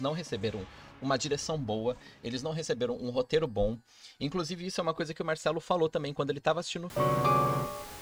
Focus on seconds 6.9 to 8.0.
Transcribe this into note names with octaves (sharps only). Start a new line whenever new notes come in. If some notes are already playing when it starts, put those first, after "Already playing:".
C2 F2 B2 D3 F#3 D5 C#6
G#4 D6